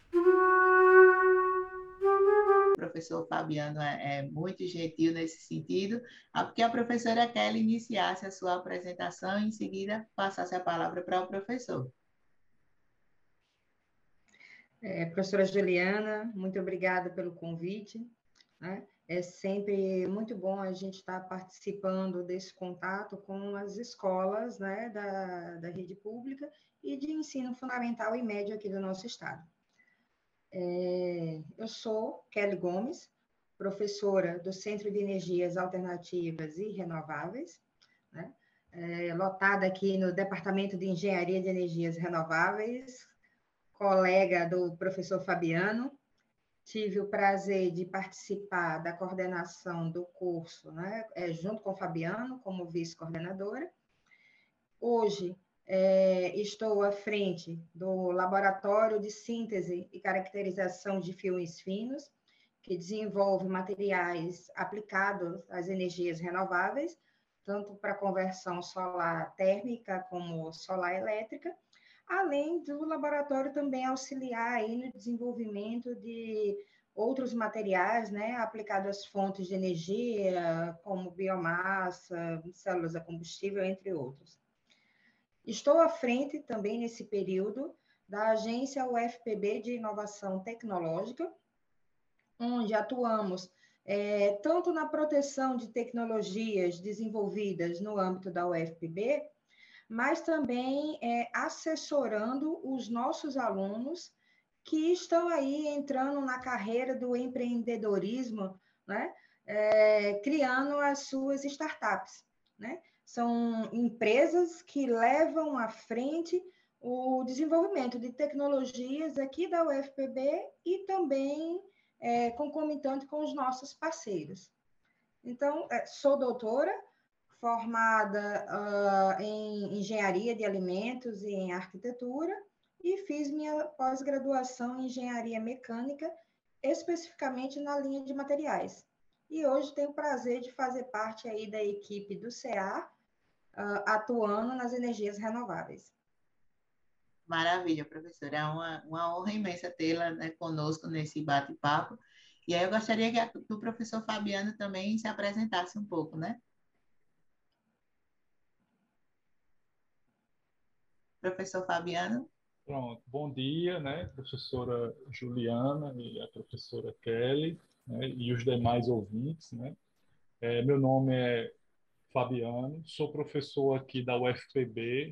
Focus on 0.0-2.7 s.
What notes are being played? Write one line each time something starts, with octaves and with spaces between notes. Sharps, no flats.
F4
F#4
G4
G#4
G4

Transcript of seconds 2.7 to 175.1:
professor Fabiano é, é muito gentil nesse sentido, porque a professora Kelly iniciasse a sua apresentação e em seguida passasse a palavra para o professor. É, professora Juliana, muito obrigada pelo convite. Né? É sempre muito bom a gente estar participando desse contato com as escolas né, da, da rede pública e de ensino fundamental e médio aqui do nosso estado. É, eu sou Kelly Gomes, professora do Centro de Energias Alternativas e Renováveis, né? é, lotada aqui no Departamento de Engenharia de Energias Renováveis, colega do professor Fabiano. Tive o prazer de participar da coordenação do curso, né, é, junto com o Fabiano, como vice-coordenadora. Hoje, é, estou à frente do Laboratório de Síntese e Caracterização de Filmes Finos, que desenvolve materiais aplicados às energias renováveis, tanto para conversão solar térmica como solar elétrica, além do laboratório também auxiliar aí no desenvolvimento de outros materiais, né, aplicados às fontes de energia, como biomassa, células a combustível, entre outros. Estou à frente também nesse período da agência UFPB de Inovação Tecnológica, onde atuamos é, tanto na proteção de tecnologias desenvolvidas no âmbito da UFPB, mas também é, assessorando os nossos alunos que estão aí entrando na carreira do empreendedorismo, né, é, criando as suas startups. Né? São empresas que levam à frente o desenvolvimento de tecnologias aqui da UFPB e também é, concomitante com os nossos parceiros. Então, é, sou doutora, formada uh, em engenharia de alimentos e em arquitetura, e fiz minha pós-graduação em engenharia mecânica, especificamente na linha de materiais. E hoje tenho o prazer de fazer parte aí da equipe do CEAR, uh, atuando nas energias renováveis. Maravilha, professora. É uma, uma honra imensa tê-la né, conosco nesse bate-papo. E aí eu gostaria que, a, que, o professor Fabiano também se apresentasse um pouco, né? Professor Fabiano. Pronto, bom dia, né, professora Juliana e a professora Kelly, né, e os demais ouvintes, né. É, meu nome é Fabiano, sou professor aqui da UFPB,